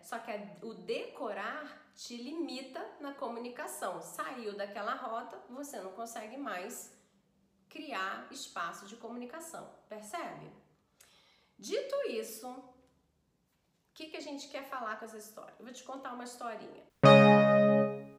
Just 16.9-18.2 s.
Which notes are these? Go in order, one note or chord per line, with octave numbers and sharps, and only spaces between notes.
C#3 G#3 D#5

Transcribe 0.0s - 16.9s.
Só que o decorar te limita na comunicação. Saiu daquela rota, você não consegue mais criar espaço de comunicação, percebe? Dito isso, o que, que a gente quer falar com essa história? Eu vou te contar uma historinha.